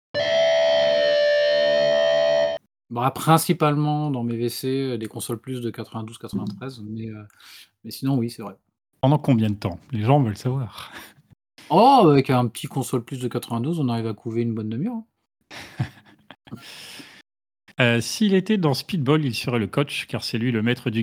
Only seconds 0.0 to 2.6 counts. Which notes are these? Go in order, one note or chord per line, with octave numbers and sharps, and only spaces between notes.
D5 E5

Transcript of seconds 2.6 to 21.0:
Bah, principalement dans mes WC, euh, des consoles plus de 92-93, mais, euh, mais sinon, oui, c'est vrai. Pendant combien de temps? Les gens veulent savoir. Oh, avec un petit console plus de 92, on arrive à couver une bonne demi-heure. Euh, S'il était dans Speedball, il serait le coach, car c'est lui le maître du